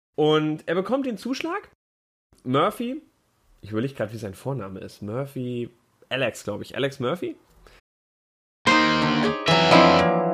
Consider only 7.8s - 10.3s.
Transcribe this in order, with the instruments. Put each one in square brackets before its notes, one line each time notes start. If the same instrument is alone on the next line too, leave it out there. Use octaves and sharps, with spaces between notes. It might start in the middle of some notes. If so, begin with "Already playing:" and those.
[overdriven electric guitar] D#2 A#3 [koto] D#4 C5
[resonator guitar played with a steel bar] D3
G4 G#4 C#5
[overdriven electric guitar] F2 E5 [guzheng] E3 F#3
[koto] F3 E4 [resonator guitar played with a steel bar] C4 D4 D#5
[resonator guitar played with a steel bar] A#3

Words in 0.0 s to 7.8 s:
Und er bekommt den Zuschlag. Murphy, ich überlege gerade, wie sein Vorname ist. Murphy, Alex, glaube ich. Alex Murphy?